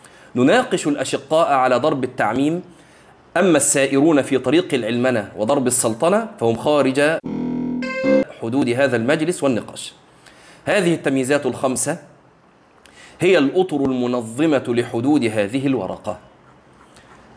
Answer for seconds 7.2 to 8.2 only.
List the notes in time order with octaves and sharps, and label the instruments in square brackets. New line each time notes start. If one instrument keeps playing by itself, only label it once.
[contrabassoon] E1
[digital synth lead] C5
[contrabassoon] C#2